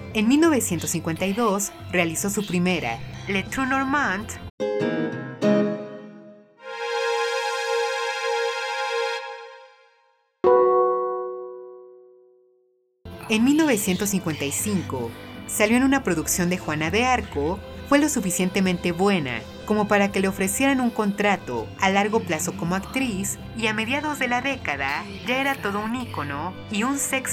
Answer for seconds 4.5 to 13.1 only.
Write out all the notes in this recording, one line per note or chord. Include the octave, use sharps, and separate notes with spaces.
G#4 C5
D#3 E3 A#3 B3
C3
C#3 E3 G#3 C4 D#5
A#4 C5 G#5
F#4 B4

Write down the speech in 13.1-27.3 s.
En 1955 salió en una producción de Juana de Arco, fue lo suficientemente buena como para que le ofrecieran un contrato a largo plazo como actriz y a mediados de la década ya era todo un ícono y un sex